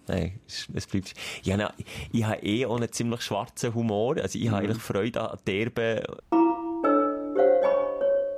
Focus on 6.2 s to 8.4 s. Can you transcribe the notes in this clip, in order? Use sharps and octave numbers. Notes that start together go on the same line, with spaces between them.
E4 F5 A#5 B5 D6
D4 A4 C#5 D#5 G#5 E6
G4 C5 C#5 F5 F#5
C#5 D#5 G#5 B5 C#6
C#5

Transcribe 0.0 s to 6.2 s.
Nein, es, es bleibt. Ich habe, ich habe eh auch einen ziemlich schwarzen Humor. Also ich habe eigentlich Freude an derben